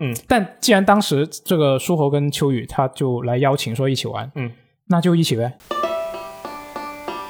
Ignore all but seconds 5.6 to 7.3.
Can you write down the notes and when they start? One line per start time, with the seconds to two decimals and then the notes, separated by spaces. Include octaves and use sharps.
5.71 D5
5.83 G3 E5
6.14 G3
6.45 D4
6.76 D4
7.08 G3